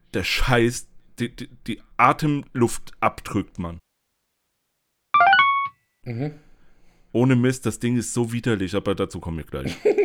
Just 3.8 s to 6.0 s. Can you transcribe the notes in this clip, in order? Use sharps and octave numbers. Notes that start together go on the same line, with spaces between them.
D6
F5
G5
F#6
C#6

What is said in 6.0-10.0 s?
Mhm. Ohne Mist, das Ding ist so widerlich, aber dazu kommen wir gleich.